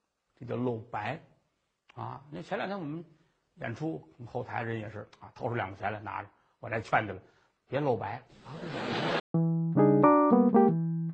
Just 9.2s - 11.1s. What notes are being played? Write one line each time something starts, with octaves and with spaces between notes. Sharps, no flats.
E3
C#3 G3 D4 D#4 G#4
D4 F#4 D5 A#5 D6
G3 A#3 B3
G#3 A#3 G4
E3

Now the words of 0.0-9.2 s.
这叫露白啊！那前两天我们演出，后台人也是啊，掏出两块钱来拿着，我来劝他了，别露白啊，